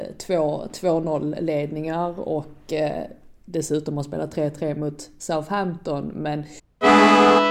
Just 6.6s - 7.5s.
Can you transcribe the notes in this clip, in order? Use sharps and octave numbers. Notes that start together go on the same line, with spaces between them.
G#3 A3 B3 D4 G#4 B4 E5